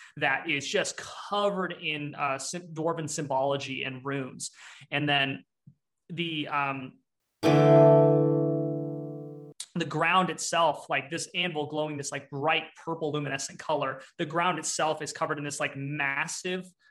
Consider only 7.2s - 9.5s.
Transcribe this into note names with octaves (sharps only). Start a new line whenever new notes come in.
D3 E3 A3 D6